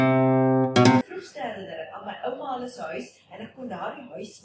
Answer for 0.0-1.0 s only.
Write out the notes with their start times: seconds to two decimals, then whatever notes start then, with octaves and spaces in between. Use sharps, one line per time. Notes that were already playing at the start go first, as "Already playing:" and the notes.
Already playing: C3
0.76 B2
0.85 C3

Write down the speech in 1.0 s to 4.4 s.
vroegste herinnering aan my ouma se huis en ek kon daardie huis